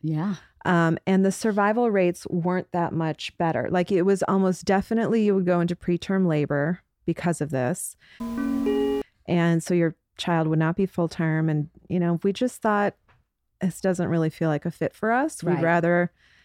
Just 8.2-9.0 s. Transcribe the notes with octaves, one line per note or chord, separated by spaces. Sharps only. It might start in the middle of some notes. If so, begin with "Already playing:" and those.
Already playing: A#3
C#4
G#4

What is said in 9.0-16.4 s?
And so your child would not be full term. And, you know, we just thought this doesn't really feel like a fit for us. We'd rather